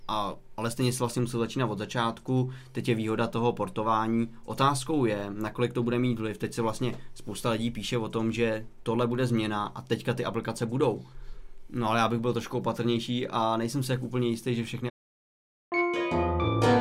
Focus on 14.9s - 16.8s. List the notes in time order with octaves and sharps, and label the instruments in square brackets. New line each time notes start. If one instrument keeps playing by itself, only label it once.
[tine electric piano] F4 C#7
[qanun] B4 C#5 D#5
[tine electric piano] E2 [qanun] F3
[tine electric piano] A1 E3 D6
[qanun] D3 G#3 [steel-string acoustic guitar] A#3 B3